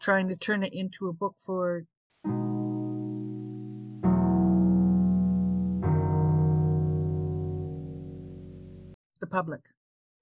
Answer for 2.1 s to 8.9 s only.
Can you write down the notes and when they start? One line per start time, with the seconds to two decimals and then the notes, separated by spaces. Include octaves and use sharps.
2.24 B2 G#3 D#4
4.03 E2 B2 F#3 A3
5.82 F#1 F#2 D#3